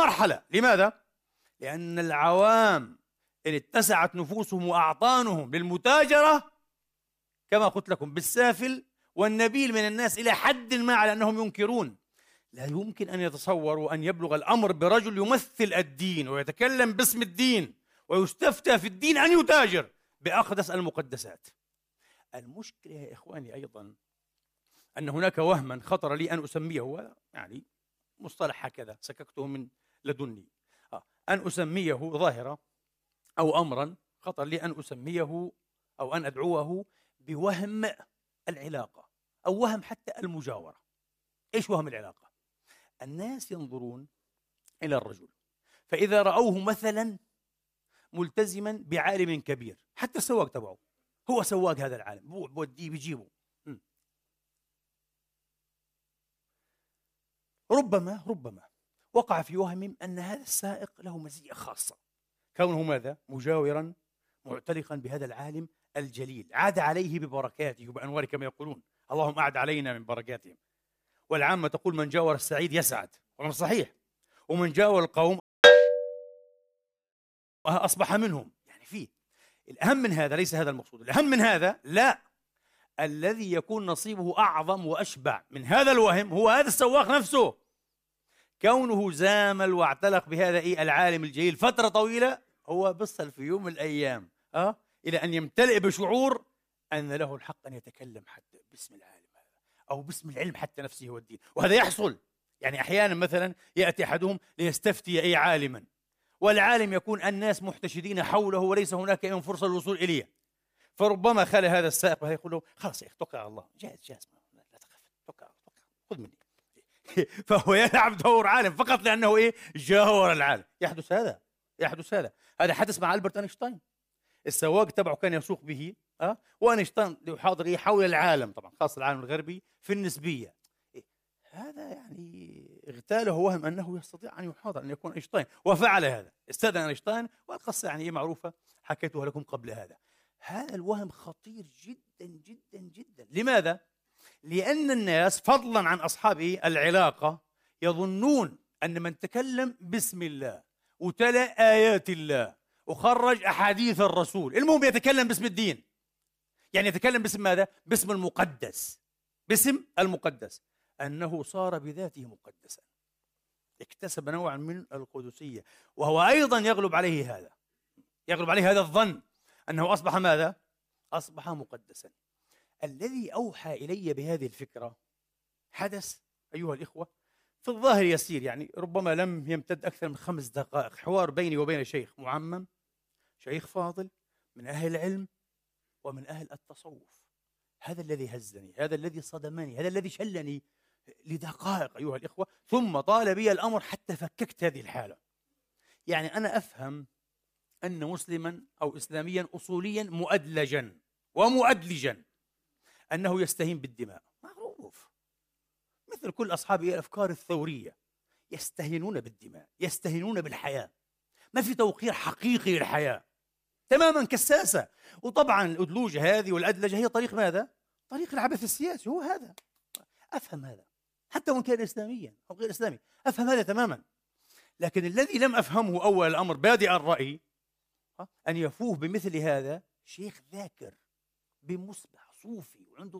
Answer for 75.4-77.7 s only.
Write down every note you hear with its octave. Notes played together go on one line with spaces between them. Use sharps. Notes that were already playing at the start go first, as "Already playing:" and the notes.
B4 D5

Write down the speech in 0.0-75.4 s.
مرحلة لماذا؟ لأن العوام إن اتسعت نفوسهم وأعطانهم للمتاجرة كما قلت لكم بالسافل والنبيل من الناس إلى حد ما على أنهم ينكرون لا يمكن أن يتصوروا أن يبلغ الأمر برجل يمثل الدين ويتكلم باسم الدين ويستفتى في الدين أن يتاجر بأقدس المقدسات. المشكلة يا إخواني أيضا أن هناك وهما خطر لي أن أسميه يعني مصطلح هكذا سككته من لدني. آه، أن أسميه ظاهرة أو أمرا خطر لي أن أسميه أو أن أدعوه بوهم العلاقة أو وهم حتى المجاورة. إيش وهم العلاقة؟ الناس ينظرون إلى الرجل. فإذا رأوه مثلا ملتزما بعالم كبير حتى السواق تبعه هو سواق هذا العالم بوديه بيجيبه. ربما ربما وقع في وهم أن هذا السائق له مزية خاصة. كونه ماذا؟ مجاورا معتلقا بهذا العالم الجليل. عاد عليه ببركاته وبأنواره كما يقولون. اللهم أعد علينا من بركاتهم. والعامة تقول من جاور السعيد يسعد. ومن صحيح. ومن جاور القوم